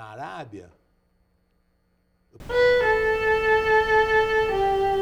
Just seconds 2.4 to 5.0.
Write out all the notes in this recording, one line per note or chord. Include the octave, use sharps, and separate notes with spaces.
B4
A4
G4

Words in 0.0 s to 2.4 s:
Arábia. Eu